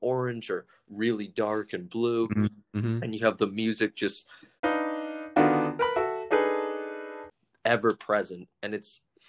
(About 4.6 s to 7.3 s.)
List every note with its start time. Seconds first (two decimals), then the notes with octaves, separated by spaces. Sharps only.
4.63 D4 D#4 B4 F5
5.36 D3 D#3 B3 D4 F4 F#4
5.79 A#4 B4 B5
5.96 F#4 A4 E5 F#5
6.31 D4 D#4 G#4 A4 B4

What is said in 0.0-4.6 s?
orange or really dark and blue Mm-hmm. and you have the music just